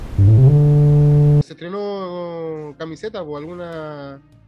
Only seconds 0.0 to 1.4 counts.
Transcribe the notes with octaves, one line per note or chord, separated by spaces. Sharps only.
G2
A2
C3
D3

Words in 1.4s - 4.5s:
¿se estrenó camiseta o alguna